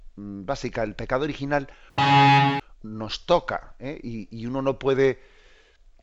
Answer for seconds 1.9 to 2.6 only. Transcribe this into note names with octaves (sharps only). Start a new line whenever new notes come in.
C#3